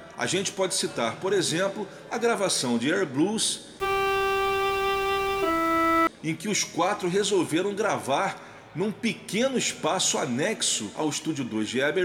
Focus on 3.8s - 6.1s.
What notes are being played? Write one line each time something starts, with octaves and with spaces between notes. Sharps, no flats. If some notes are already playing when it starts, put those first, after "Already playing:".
Already playing: G4
E4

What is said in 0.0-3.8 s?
A gente pode citar, por exemplo, a gravação de Air Blues,